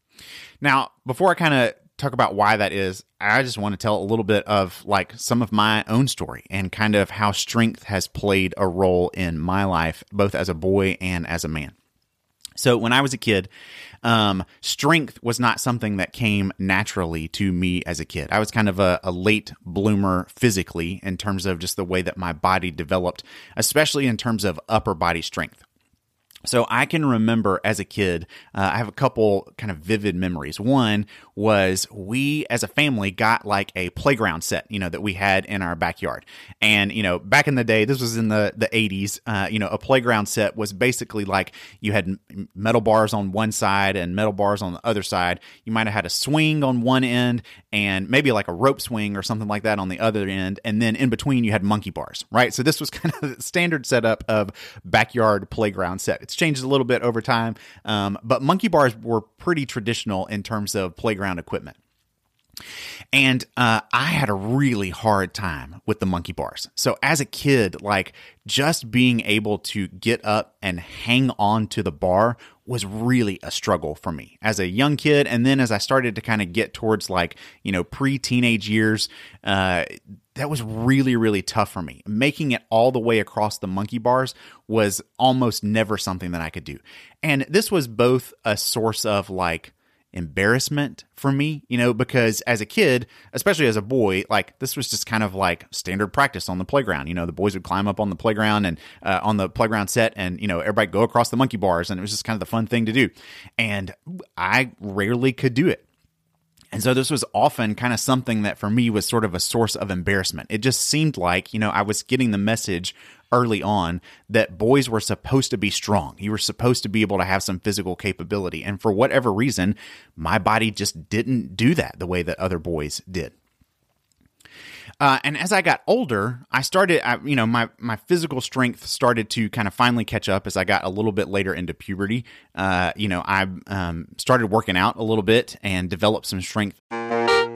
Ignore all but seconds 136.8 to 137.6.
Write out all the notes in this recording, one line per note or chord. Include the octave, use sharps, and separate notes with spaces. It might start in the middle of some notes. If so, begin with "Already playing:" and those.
A#2
A#2
A#2 G4 A#4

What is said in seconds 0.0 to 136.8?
Now, before I kind of talk about why that is, I just want to tell a little bit of like some of my own story and kind of how strength has played a role in my life, both as a boy and as a man. So when I was a kid, um, strength was not something that came naturally to me as a kid. I was kind of a, a, late bloomer physically in terms of just the way that my body developed, especially in terms of upper body strength. So I can remember as a kid, uh, I have a couple kind of vivid memories. One was we as a family got like a playground set, you know, that we had in our backyard. And, you know, back in the day, this was in the, the 80s, uh, you know, a playground set was basically like you had metal bars on one side and metal bars on the other side. You might have had a swing on one end and maybe like a rope swing or something like that on the other end. And then in between, you had monkey bars, right? So this was kind of the standard setup of backyard playground set. It's changed a little bit over time, um, but monkey bars were pretty traditional in terms of playground equipment. And uh, I had a really hard time with the monkey bars. So as a kid, like just being able to get up and hang on to the bar was really a struggle for me as a young kid. And then as I started to kind of get towards like, you know, pre teenage years, uh, that was really, really tough for me. Making it all the way across the monkey bars was almost never something that I could do. And this was both a source of like, embarrassment for me, you know, because as a kid, especially as a boy, like this was just kind of like standard practice on the playground. You know, the boys would climb up on the playground and uh, on the playground set and, you know, everybody go across the monkey bars and it was just kind of the fun thing to do. And I rarely could do it. And so this was often kind of something that for me was sort of a source of embarrassment. It just seemed like, you know, I was getting the message early on that boys were supposed to be strong. You were supposed to be able to have some physical capability. And for whatever reason, my body just didn't do that the way that other boys did. Uh, and as I got older, I started, I, you know, my, my physical strength started to kind of finally catch up as I got a little bit later into puberty. Uh, you know, I um, started working out a little bit and developed some strength